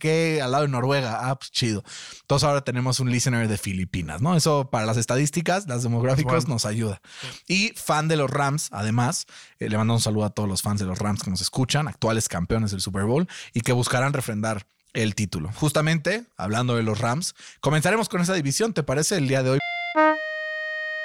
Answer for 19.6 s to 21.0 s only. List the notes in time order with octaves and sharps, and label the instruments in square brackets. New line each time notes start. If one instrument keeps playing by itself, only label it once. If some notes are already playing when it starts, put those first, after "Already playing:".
Already playing: [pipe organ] F5
[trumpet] D#4 [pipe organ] D#5